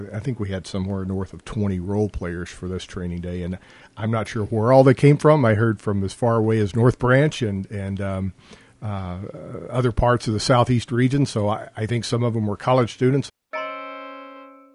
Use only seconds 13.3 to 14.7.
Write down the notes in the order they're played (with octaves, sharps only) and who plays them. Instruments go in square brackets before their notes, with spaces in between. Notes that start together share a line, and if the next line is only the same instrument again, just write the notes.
[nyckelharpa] C#4 C5 [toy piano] D#5 A#5 C6 [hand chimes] E6 C#7 D7